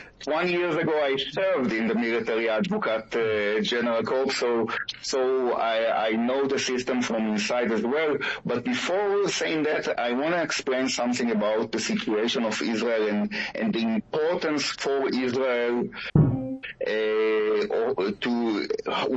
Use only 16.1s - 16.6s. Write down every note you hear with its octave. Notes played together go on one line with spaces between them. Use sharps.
D#3
C#4
B2
C4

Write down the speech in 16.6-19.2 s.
uh, to